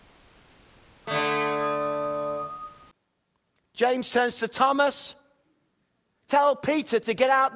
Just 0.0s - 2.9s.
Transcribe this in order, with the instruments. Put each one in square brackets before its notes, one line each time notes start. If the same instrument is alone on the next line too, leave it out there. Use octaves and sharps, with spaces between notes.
[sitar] D3 A3 [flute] D#6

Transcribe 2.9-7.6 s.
James turns to Thomas. Tell Peter to get out